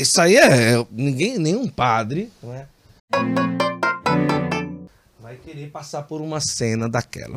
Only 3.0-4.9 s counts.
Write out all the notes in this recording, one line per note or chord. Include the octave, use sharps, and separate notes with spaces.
A#2 F3 A3 C4 B4 C#5
B4 C#5
C5 D5
A#4 C5
F2 D3 F#3 B3 D4 A4 B4
G4 A4
G4 A4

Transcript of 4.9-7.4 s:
vai querer passar por uma cena daquela.